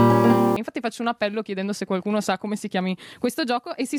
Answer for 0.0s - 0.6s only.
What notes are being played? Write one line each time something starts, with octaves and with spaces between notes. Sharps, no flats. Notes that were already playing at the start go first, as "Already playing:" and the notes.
Already playing: A#2 G3
C#4
A#3
C4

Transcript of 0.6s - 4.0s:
Infatti faccio un appello chiedendo se qualcuno sa come si chiami questo gioco e si